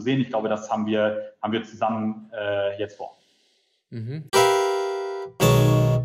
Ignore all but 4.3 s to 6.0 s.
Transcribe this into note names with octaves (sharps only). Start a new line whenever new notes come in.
G4 A#4 B4 E5 F5
B1 D#3 G#3 C#5 A5